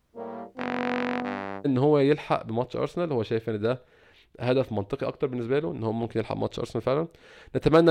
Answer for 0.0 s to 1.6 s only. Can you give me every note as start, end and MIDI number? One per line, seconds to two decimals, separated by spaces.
0.16 0.45 45
0.16 0.45 55
0.16 0.45 58
0.58 1.20 30
0.58 1.38 59
1.24 1.58 43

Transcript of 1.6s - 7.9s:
إن هو يلحق بماتش أرسنال. هو شايف إن ده هدف منطقي أكتر بالنسبة له إن هو ممكن يلحق ماتش أرسنال فعلا. نتمنى